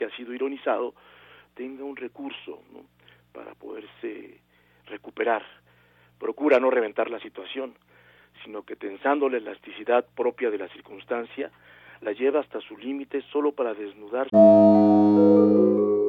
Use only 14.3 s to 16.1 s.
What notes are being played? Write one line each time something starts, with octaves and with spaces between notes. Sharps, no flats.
G#2 E5
F#5
B4
A4
F#4
G#4